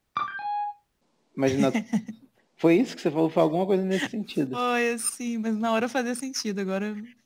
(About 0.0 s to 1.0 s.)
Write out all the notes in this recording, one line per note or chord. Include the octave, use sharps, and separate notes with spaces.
D6
G6
G#5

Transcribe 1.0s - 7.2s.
Imagina. Foi isso que você falou? Foi alguma coisa nesse sentido. Foi assim, mas na hora fazia sentido, agora.